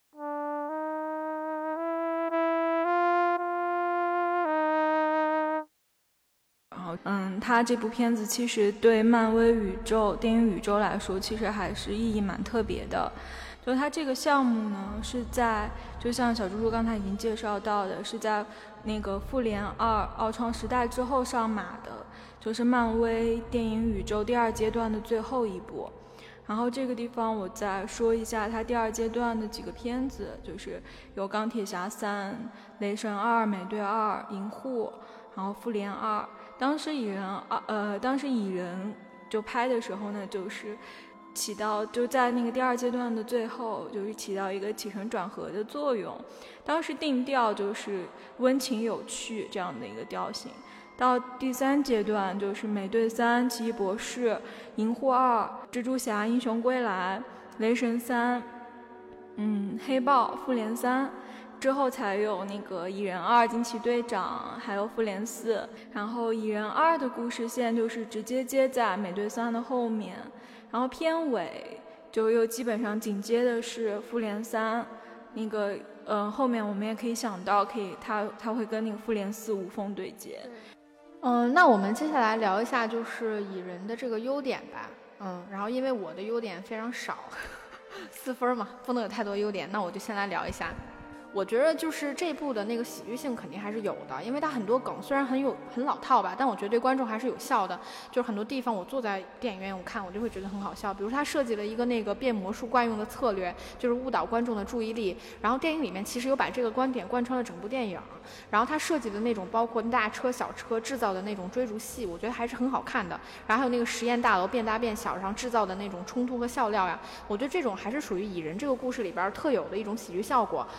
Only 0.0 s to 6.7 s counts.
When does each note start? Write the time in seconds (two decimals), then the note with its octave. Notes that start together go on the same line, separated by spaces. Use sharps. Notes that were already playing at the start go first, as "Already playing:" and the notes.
0.15 D4
0.69 D#4
1.77 E4
2.31 E4
2.85 F4
3.38 F4
4.46 D#4